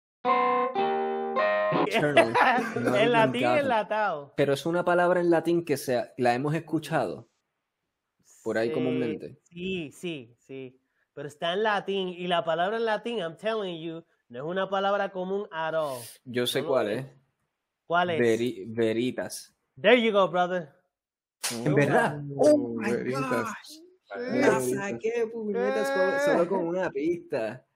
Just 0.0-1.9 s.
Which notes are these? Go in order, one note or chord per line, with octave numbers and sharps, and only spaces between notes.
B3 C5
A#3 G4
C5 D#5
E3 F3 A3 B3 D4 G#4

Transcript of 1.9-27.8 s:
eternal, no en latín enlatado. Pero es una palabra en latín que sea, la hemos escuchado por ahí Sí, comúnmente. Sí, sí, sí. Pero está en latín y la palabra en latín, I'm telling you, no es una palabra común at all. Yo sé cuál es. ¿Cuál es? Veri- veritas. There you go, brother. En verdad. Oh, veritas. La saqué, puñetas, solo, solo con una pista.